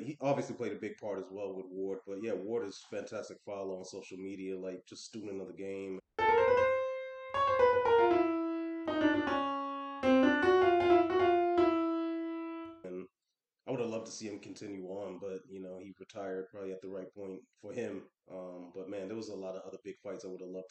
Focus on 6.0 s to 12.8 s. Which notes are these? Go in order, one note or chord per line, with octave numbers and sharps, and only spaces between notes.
A4
A#4
C5
B4
C5
C#5
C5
B4
B4
A#4
F4
E4
D#4
D4
D4
C#4
C4
D4
F#4
F4
F4
E4
F#4
F4
E4